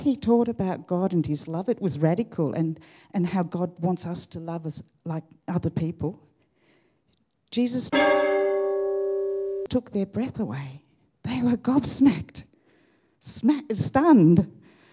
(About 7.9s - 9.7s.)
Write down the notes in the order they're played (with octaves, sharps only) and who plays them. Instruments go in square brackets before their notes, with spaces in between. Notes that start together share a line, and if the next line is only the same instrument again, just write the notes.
[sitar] D4 G4 C#5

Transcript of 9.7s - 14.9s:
took their breath away. They were gobsmacked, smacked, stunned